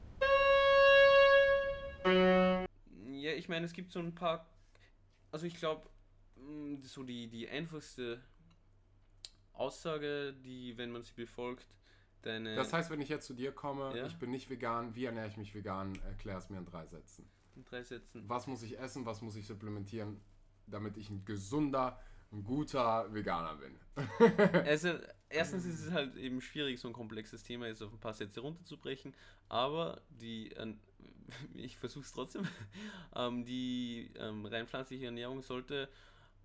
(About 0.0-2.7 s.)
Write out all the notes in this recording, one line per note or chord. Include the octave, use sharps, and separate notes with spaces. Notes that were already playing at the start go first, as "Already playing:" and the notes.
C#5
F#3